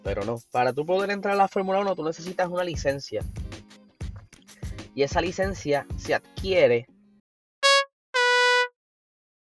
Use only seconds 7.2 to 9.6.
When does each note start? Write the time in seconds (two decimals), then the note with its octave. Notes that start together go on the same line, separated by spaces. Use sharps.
7.64 C#5
8.15 B4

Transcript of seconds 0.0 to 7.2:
pero no. Para tú poder entrar a la Fórmula 1, tú necesitas una licencia. Y esa licencia se adquiere